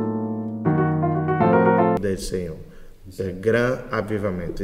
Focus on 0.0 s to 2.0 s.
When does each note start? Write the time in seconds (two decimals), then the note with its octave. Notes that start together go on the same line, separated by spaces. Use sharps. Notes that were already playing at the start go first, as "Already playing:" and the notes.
Already playing: A2 F#3 A#3 D#4 F4 A4
0.65 F#2 D#3 A#3 F#4
0.78 F#4
1.02 F4
1.15 F#4
1.28 F#4
1.40 A2 F3 C4 F4 A4
1.53 F#4 A#4
1.65 F#4 A#4
1.78 F4 A4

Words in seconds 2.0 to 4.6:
do Senhor. o grande avivamento.